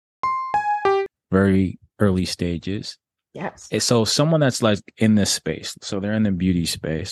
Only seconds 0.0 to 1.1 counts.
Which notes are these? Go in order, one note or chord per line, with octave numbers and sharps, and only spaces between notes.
C6
G#5
G4